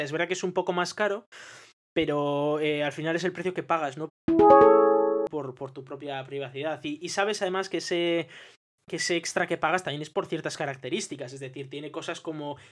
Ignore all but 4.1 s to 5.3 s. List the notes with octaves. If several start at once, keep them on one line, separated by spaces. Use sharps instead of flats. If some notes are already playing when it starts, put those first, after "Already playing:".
E4
G#4
C#5
A4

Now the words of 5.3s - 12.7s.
por, por tu propia privacidad. Y, sabes además que ese, que ese extra que pagas también es por ciertas características, es decir, tiene cosas como